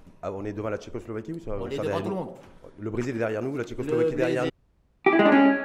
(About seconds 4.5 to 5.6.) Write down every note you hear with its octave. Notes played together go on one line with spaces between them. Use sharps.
G4
E4
G#3
D4
C#4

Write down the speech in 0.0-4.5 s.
Ah, on est devant la Tchécoslovaquie ou ça On est devant tout le monde. Le Brésil est derrière nous, la Tchécoslovaquie est derrière nous.